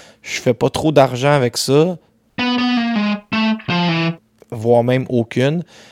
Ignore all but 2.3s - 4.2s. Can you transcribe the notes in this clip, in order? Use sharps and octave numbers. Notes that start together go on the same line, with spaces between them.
B3
B3
A#3
G#3
A3
F3
E3